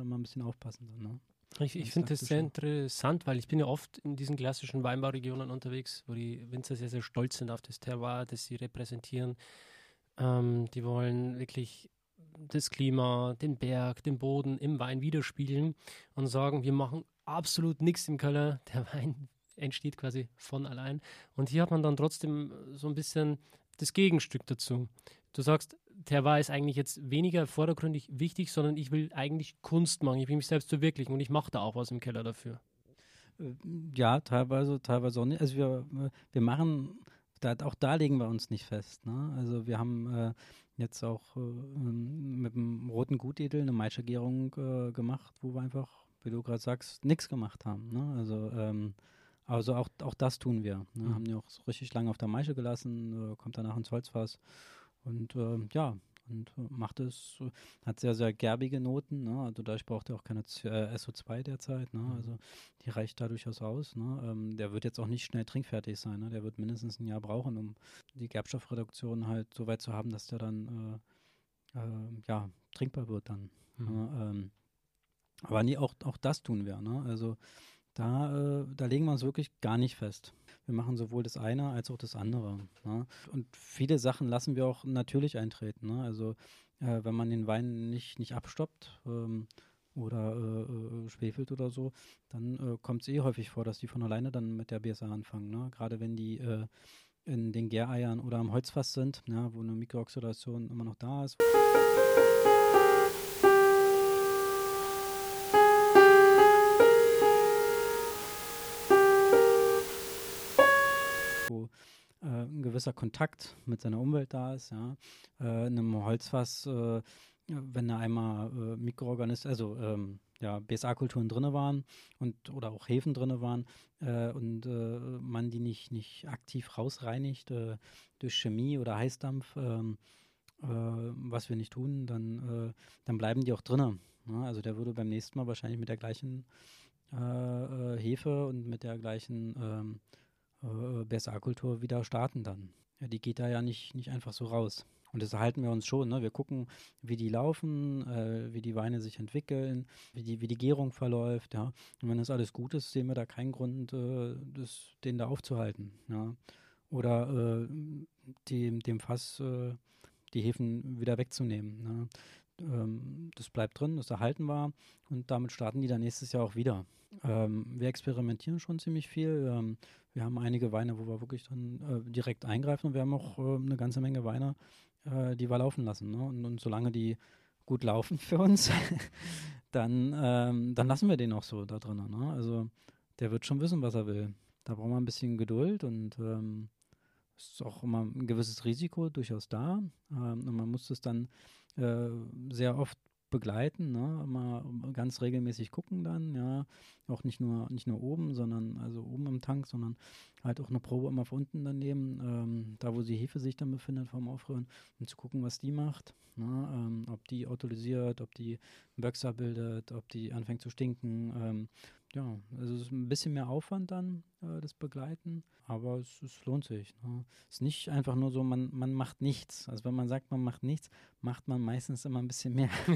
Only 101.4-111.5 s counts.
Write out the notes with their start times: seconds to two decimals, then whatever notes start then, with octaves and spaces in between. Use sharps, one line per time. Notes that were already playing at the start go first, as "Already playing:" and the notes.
Already playing: A#4
101.54 G#4
101.75 A#4
101.97 C5
102.17 A#4
102.45 G#4
102.74 G4
103.43 G4
105.54 G#4
105.95 G4
106.38 G#4
106.80 A#4
107.22 G#4
108.90 G4
109.33 A#4
110.59 C#5